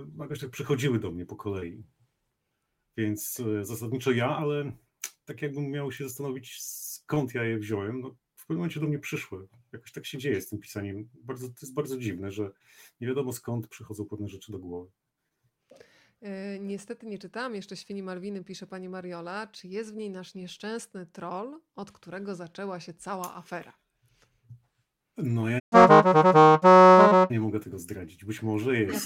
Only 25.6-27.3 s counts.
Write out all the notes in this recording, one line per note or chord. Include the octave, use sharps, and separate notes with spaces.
F#3 A#3
D#3 G#3
F#3
D#3
F#3
D#3
F#3
G#3
F#3